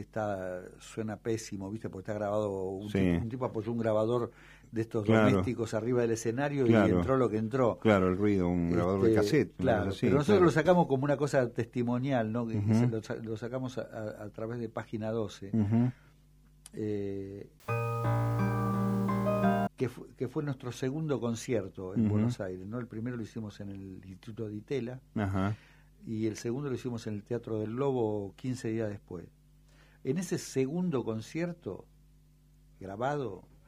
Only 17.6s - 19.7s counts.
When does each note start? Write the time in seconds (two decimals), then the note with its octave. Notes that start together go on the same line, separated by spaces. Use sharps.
17.68 A#2 D#6
18.04 A#1
18.39 G3 D6
18.74 A#1
19.08 A#1 C6
19.26 D#5
19.42 G3 F5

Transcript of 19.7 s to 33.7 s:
que, que fue nuestro segundo concierto en Buenos Aires no el primero lo hicimos en el Instituto de Itela y el segundo lo hicimos en el Teatro del Lobo 15 días después en ese segundo concierto grabado